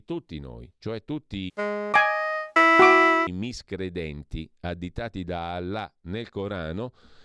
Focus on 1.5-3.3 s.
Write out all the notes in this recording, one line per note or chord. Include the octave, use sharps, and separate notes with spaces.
G#3
D#5 G#5 D6
E4
F#4 D6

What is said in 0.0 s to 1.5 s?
tutti noi, cioè tutti